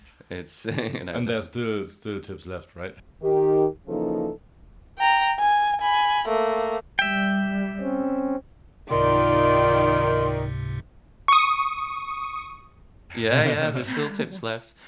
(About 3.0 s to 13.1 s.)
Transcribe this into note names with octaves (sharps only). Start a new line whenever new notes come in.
D#3 G4
C#3 E3 F3 A#3 D#4 A4
G5 A#5
G#5
G#5 B5
A3 A#3
G3 E5 G5
C4 C#4
C#2 G#2 C3 D#3 F4 D5 C6
C#6 D#6